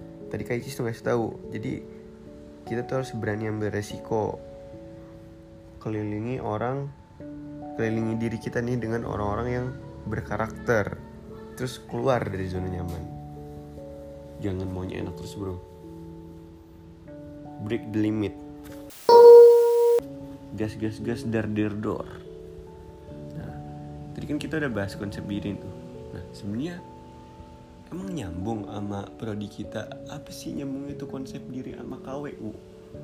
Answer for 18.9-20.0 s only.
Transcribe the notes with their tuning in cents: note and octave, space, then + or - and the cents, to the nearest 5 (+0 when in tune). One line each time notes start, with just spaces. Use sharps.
A#4 +25